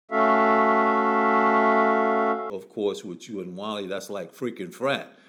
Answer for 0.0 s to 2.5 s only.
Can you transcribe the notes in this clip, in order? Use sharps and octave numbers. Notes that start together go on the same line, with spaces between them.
A3 C#4 F#4 A4 E5 F5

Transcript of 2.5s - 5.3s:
Of course, with you and Wally, that's like freaking frat.